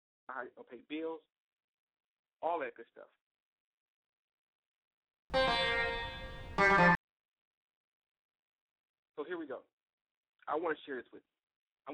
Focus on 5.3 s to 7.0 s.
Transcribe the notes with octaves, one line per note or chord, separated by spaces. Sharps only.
C4
A#3
G3
G3
F3